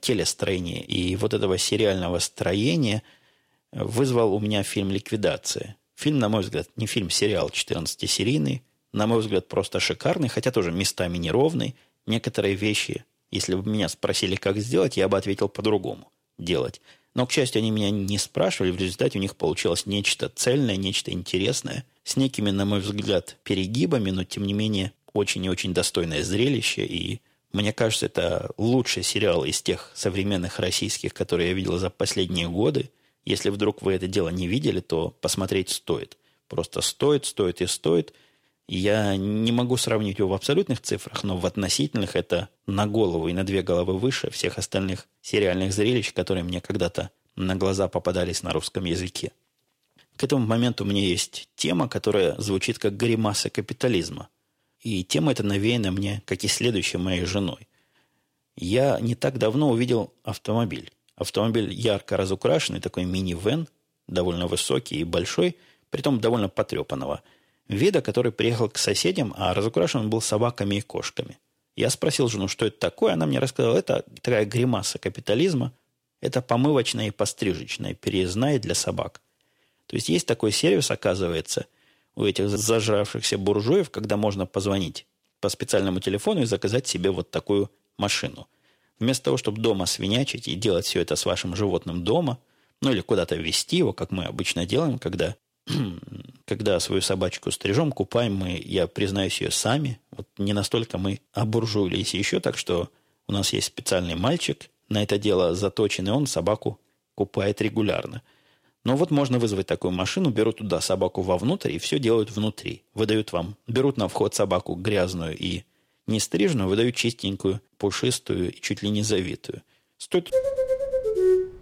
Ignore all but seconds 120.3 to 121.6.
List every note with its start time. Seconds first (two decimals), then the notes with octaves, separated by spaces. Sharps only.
120.32 C5
120.44 C#5
120.56 C5
120.68 C5
120.80 C#5
120.91 C5
121.04 A4
121.15 F#4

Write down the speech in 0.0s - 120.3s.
телестроения и вот этого сериального строения вызвал у меня фильм «Ликвидация». Фильм, на мой взгляд, не фильм, сериал 14-серийный, на мой взгляд, просто шикарный, хотя тоже местами неровный. Некоторые вещи, если бы меня спросили, как сделать, я бы ответил по-другому делать. Но, к счастью, они меня не спрашивали. В результате у них получилось нечто цельное, нечто интересное, с некими, на мой взгляд, перегибами, но, тем не менее, очень и очень достойное зрелище. И мне кажется, это лучший сериал из тех современных российских, которые я видел за последние годы. Если вдруг вы это дело не видели, то посмотреть стоит. Просто стоит, стоит и стоит– я не могу сравнить его в абсолютных цифрах, но в относительных это на голову и на две головы выше всех остальных сериальных зрелищ, которые мне когда-то на глаза попадались на русском языке. К этому моменту у меня есть тема, которая звучит как гримаса капитализма. И тема эта навеяна мне, как и следующая моей женой. Я не так давно увидел автомобиль. Автомобиль ярко разукрашенный, такой мини-вен, довольно высокий и большой, притом довольно потрепанного– вида, который приехал к соседям, а разукрашен он был собаками и кошками. Я спросил жену, что это такое, она мне рассказала, это такая гримаса капитализма, это помывочная и пострижечная, переездная для собак. То есть есть такой сервис, оказывается, у этих зажравшихся буржуев, когда можно позвонить по специальному телефону и заказать себе вот такую машину. Вместо того, чтобы дома свинячить и делать все это с вашим животным дома, ну или куда-то вести его, как мы обычно делаем, когда когда свою собачку стрижем, купаем мы, я признаюсь, ее сами. Вот не настолько мы обуржуились еще, так что у нас есть специальный мальчик на это дело заточенный, он собаку купает регулярно. Но вот можно вызвать такую машину, берут туда собаку вовнутрь и все делают внутри. Выдают вам, берут на вход собаку грязную и не стрижную, выдают чистенькую, пушистую и чуть ли не завитую. Стоит